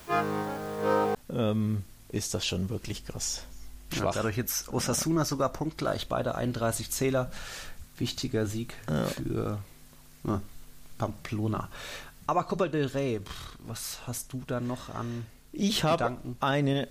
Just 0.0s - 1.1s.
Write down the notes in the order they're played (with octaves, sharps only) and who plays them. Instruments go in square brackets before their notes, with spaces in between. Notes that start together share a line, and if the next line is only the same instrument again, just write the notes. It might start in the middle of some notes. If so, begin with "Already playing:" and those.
[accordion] G#2 D#3 F4 G#4
C#4
C4 D#4